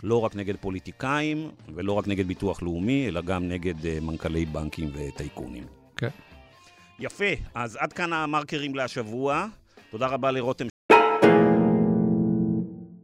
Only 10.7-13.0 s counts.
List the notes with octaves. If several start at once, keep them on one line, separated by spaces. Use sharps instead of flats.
A4 F5 G#5 A#5 B5
B1 F2 A2 E3 A#3 G#4